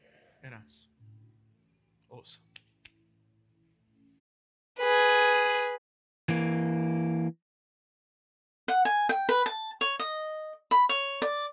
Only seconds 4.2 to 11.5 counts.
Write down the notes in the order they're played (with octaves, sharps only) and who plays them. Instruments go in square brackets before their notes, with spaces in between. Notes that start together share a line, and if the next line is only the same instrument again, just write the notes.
[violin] G#4 B4
[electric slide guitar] E3 A#3
[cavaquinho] F#5
G#5
G5
B4
A5
C#5
D#5
B5
C#5
D5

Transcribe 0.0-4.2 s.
herança. Ouça.